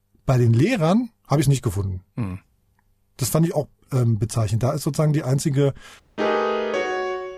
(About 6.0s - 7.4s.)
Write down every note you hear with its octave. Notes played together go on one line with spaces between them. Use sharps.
A3 D#4 G4 G#4 A#4 B4
F#4 C#5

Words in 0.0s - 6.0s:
Bei den Lehrern habe ich es nicht gefunden. Hm. Das fand ich auch ähm, bezeichnend. Da ist sozusagen die einzige,